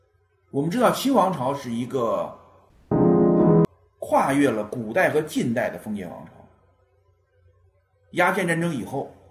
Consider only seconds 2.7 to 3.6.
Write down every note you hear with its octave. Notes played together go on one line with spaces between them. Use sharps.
D3 F3 G#3 C4 D#4
E3 G#3 B3 D#4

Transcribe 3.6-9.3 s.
跨越了古代和近代的封建王朝。鸦片战争以后，